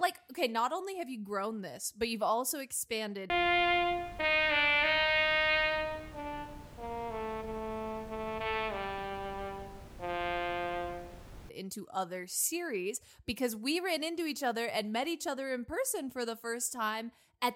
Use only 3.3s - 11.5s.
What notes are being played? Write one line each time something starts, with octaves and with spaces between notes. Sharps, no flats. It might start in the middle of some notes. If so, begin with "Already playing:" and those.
Already playing: F4
D#4
D4
D#4
D4
A#3
A3
A3
A3
A3
G3
F3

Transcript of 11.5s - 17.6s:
into other series because we ran into each other and met each other in person for the first time at